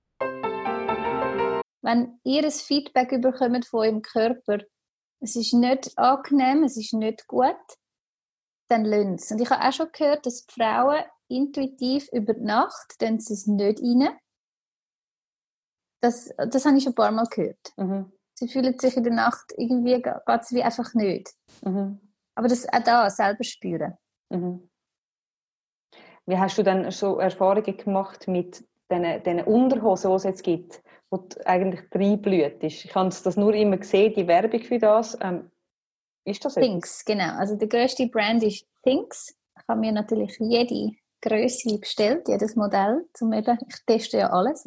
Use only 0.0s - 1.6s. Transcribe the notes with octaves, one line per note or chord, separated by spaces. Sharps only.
C3 C5 C6
G3 A4 A5
A#3 G4 G5
D2 A4 A5
A#4 A#5
C3
C5 C6
G3
A#4 A#5